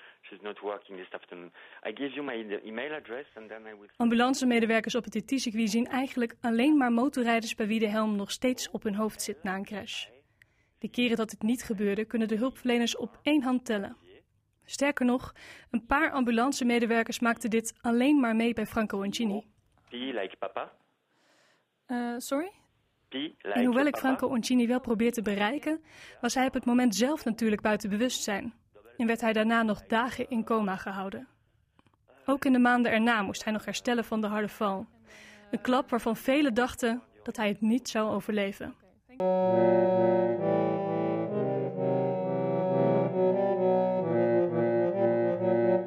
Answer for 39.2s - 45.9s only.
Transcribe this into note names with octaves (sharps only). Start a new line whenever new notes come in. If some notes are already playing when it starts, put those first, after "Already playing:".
Already playing: F#3
A#2
A#2
F#3
A2 E3 G3
A2 E3
G3
C3 D#3 G#3
G3
F#3
C3 D#3 F#3
C3 E3
C3 E3
A3
G#3
G3
B2 F#3
G3
B2 F#3
A#2 E3
F3
F3
A#2 E3
F3
F3
A#2 G3
F3
F3
A#2 F#3
F#3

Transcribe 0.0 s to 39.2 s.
She's not working this afternoon. I give you my email address and then I will... Ambulancemedewerkers op het TT-circuit zien eigenlijk alleen maar motorrijders bij wie de helm nog steeds op hun hoofd zit na een crash. De keren dat dit niet gebeurde, kunnen de hulpverleners op één hand tellen. Sterker nog, een paar ambulancemedewerkers maakten dit alleen maar mee bij Franco Uncini. P like papa. Uh, sorry? En hoewel ik Franco Oncini wel probeer te bereiken, was hij op het moment zelf natuurlijk buiten bewustzijn. En werd hij daarna nog dagen in coma gehouden. Ook in de maanden erna moest hij nog herstellen van de harde val. Een klap waarvan velen dachten dat hij het niet zou overleven.